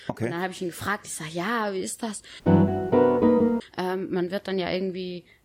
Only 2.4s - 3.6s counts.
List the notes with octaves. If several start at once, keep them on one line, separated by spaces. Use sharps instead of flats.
G2 E3 F#3 C4 D4
F#4
C3 B3 D4 F#4 A#4 B4
A#3 D#4 B4
A#3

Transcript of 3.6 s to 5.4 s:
Ähm, man wird dann ja irgendwie